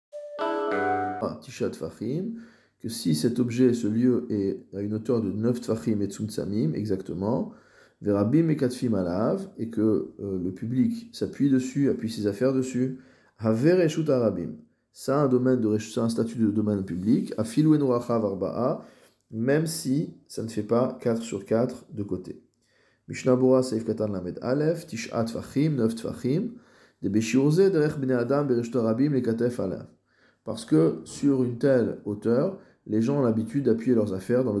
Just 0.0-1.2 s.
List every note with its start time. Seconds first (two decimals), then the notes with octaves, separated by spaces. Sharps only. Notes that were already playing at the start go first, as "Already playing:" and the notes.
0.13 D5
0.39 D4 E4 G#4
0.71 G2 F#5